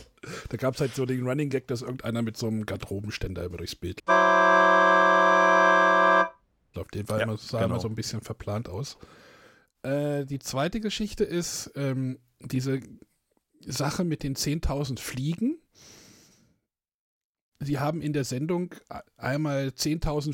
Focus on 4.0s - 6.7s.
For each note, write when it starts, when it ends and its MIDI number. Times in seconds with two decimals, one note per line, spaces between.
4.08 6.21 54
4.08 6.21 64
4.08 6.21 72
4.08 6.21 86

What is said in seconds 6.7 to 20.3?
läuft. Den war Ja, immer, sah genau. immer so ein bisschen verplant aus. Äh, die zweite Geschichte ist ähm, diese Sache mit den 10.000 Fliegen. Sie haben in der Sendung einmal 10.000